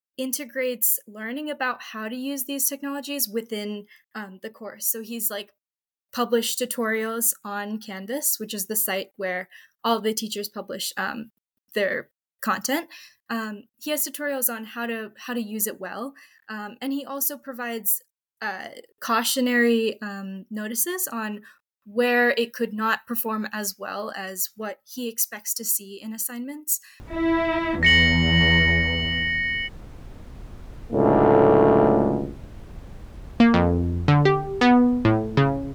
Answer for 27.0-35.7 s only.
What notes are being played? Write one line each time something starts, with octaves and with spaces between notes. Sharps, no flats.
E4
E2 A#6 C#7 F#7
C#2 A2 D3 F#3 A3
A#3
F2
D3
G4
B3
A2
C#3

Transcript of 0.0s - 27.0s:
integrates learning about how to use these technologies within um, the course. So he's like published tutorials on Canvas, which is the site where all the teachers publish um, their content. Um, he has tutorials on how to how to use it well, um, and he also provides uh, cautionary um, notices on where it could not perform as well as what he expects to see in assignments.